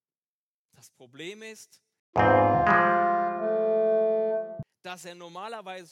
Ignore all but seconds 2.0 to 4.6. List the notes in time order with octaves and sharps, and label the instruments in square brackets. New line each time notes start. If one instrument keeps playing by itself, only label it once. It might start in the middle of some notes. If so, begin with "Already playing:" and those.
[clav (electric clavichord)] E2 G#2 C4 [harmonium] F4
[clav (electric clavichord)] F3 G3 G#3
[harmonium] A3